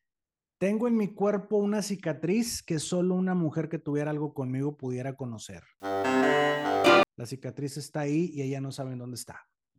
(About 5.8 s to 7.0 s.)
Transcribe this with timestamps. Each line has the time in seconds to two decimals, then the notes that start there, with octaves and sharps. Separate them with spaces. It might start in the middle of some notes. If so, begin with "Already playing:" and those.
5.83 G2
6.04 C3
6.22 D3
6.64 G2
6.84 B2 G3 F4 D5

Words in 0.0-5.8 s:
tengo en mi cuerpo una cicatriz que solo una mujer que tuviera algo conmigo pudiera conocer.